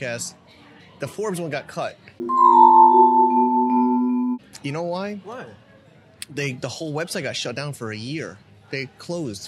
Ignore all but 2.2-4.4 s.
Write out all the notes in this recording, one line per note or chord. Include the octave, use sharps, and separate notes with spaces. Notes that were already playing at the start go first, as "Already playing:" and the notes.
Already playing: B3 F4
C6
B5
A#5
B3 A5
F#4
B3
B3
B3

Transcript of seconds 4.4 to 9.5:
You know why? Why? They the whole website got shut down for a year. They closed.